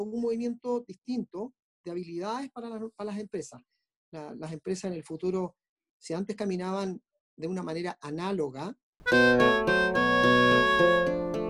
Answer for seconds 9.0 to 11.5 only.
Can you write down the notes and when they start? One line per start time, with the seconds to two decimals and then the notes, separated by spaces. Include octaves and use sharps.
9.06 B4
9.12 B2 C5
9.39 A3 C#5
9.67 F#3 C5
9.95 B2 C#5
10.23 B2
10.51 A3
10.79 F3
11.07 D4
11.34 A3